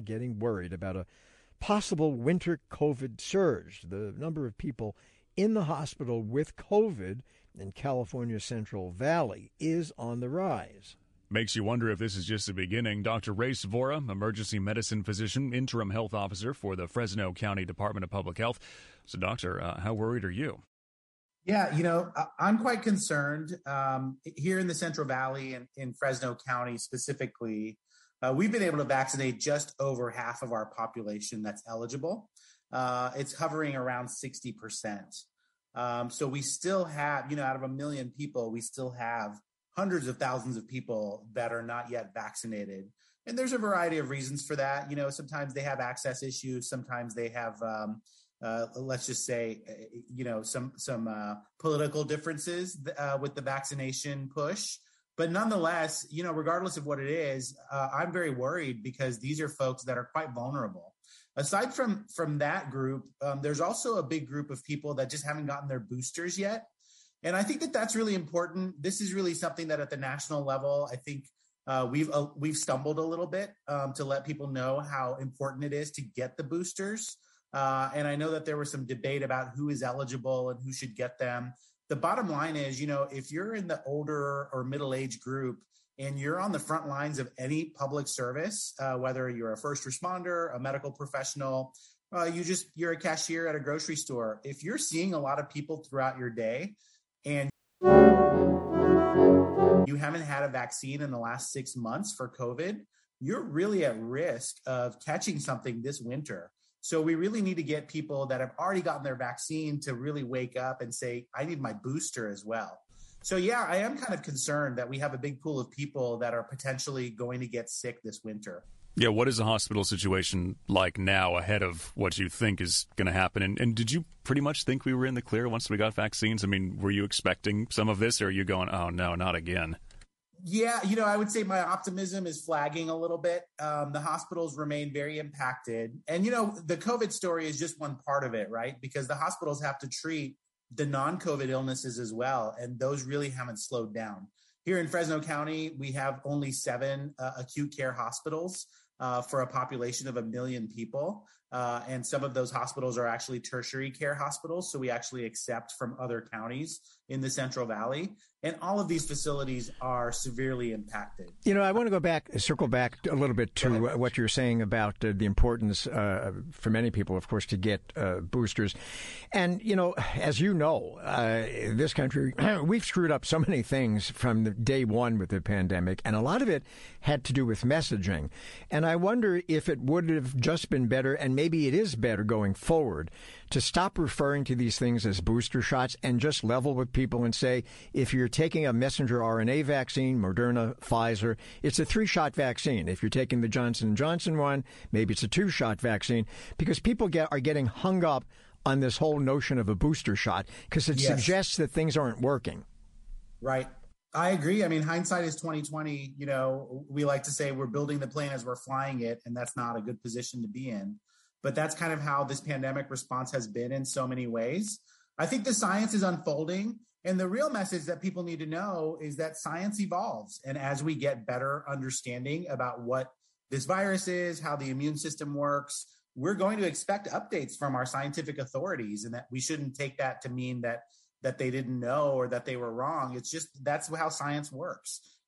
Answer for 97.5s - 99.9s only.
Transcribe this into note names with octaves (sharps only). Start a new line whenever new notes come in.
D2 C#3 G3 F#4
E2 C#3 F#3
E2 C#3 F#3 E4
F#4
E4
F#2 C#3 F#3
F#2 C#3 F#3 G4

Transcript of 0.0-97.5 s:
getting worried about a possible winter COVID surge. The number of people in the hospital with COVID in California's Central Valley is on the rise. Makes you wonder if this is just the beginning. Dr. Rais Vohra, emergency medicine physician, interim health officer for the Fresno County Department of Public Health. So, doctor, uh, how worried are you? Yeah, you know, I'm quite concerned. Um, here in the Central Valley and in Fresno County specifically, uh, we've been able to vaccinate just over half of our population that's eligible. Uh, it's hovering around 60%. Um, so we still have, you know, out of a million people, we still have hundreds of thousands of people that are not yet vaccinated. And there's a variety of reasons for that. You know, sometimes they have access issues, sometimes they have, um, uh, let's just say, uh, you know, some some uh, political differences uh, with the vaccination push. But nonetheless, you know, regardless of what it is, uh, I'm very worried because these are folks that are quite vulnerable. Aside from from that group, um, there's also a big group of people that just haven't gotten their boosters yet, and I think that that's really important. This is really something that at the national level, I think uh, we've uh, we've stumbled a little bit um, to let people know how important it is to get the boosters. Uh, and I know that there was some debate about who is eligible and who should get them. The bottom line is, you know, if you're in the older or middle age group and you're on the front lines of any public service, uh, whether you're a first responder, a medical professional, uh, you just you're a cashier at a grocery store. If you're seeing a lot of people throughout your day and